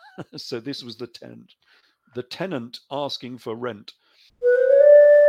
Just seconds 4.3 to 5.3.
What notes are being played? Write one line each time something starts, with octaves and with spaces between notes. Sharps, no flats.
B4
C5
C#5
D5